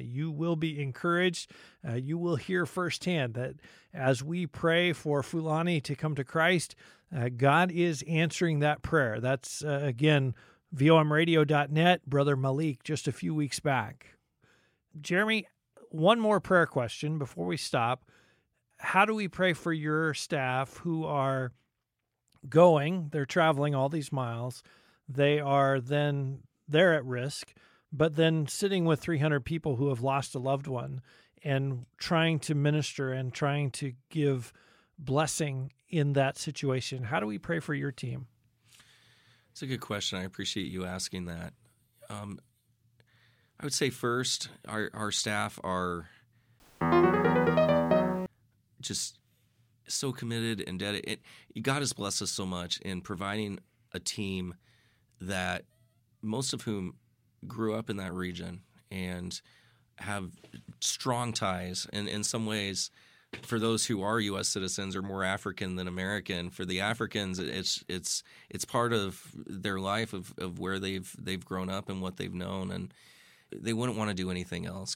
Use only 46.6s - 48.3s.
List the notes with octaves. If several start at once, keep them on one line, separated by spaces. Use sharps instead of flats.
E2
F4
F#3 F#4
G#4
E2 A#4
B4
E2 A#4
D#5
E2 D5
F#3 D#5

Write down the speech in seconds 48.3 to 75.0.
just so committed and dedicated. God has blessed us so much in providing a team that most of whom grew up in that region and have strong ties and in some ways for those who are U.S. citizens are more African than American. For the Africans, it's it's it's part of their life of, of where they've they've grown up and what they've known, and they wouldn't want to do anything else.